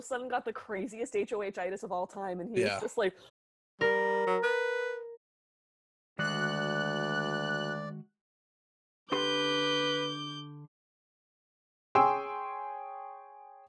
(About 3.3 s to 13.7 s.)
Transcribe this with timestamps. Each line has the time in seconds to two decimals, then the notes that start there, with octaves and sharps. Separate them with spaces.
3.81 G3 A#4
4.27 F#3
4.43 B4
6.19 D2 D#3 G#3 F#4 D5 F#6
9.12 D3 G4 B4 C6 D6 G6
11.95 G#4 C#5 G5 G#5 C6 E6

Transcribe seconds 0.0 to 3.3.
sudden got the craziest HOH-itis of all time. And he Yeah. was just like,